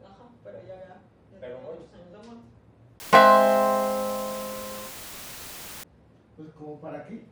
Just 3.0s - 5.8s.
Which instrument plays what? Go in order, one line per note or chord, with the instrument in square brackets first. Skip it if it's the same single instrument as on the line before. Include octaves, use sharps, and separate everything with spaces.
[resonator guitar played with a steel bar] G#3 C4 E5